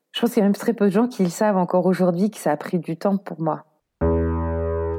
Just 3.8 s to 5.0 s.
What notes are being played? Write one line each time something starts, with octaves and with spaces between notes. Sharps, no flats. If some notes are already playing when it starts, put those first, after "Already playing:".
E2